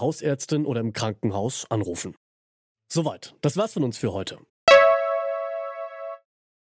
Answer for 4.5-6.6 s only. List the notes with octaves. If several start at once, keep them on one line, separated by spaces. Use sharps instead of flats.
C#5 E5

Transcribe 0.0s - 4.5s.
Hausärztin oder im Krankenhaus anrufen. Soweit, das war's von uns für heute.